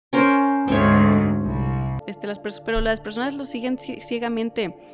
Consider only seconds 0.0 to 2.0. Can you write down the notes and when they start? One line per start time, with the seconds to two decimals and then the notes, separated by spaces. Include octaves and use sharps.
0.13 C#4 A#4 C5
0.68 D2 G#2 C4 C#5
1.43 C2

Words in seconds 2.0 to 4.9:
Este, las pero las personas lo siguen ciegamente.